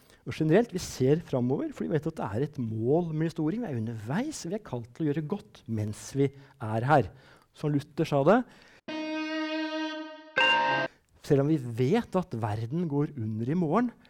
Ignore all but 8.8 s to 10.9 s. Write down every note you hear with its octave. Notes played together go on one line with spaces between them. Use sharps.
D#4
D4 G#4 C5 A#5
C#3 E4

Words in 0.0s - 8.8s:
Og generelt, Vi ser framover, for vi vet at det er et mål med historien. Vi er underveis. Vi er kalt til å gjøre godt mens vi er her. Som Luther sa det,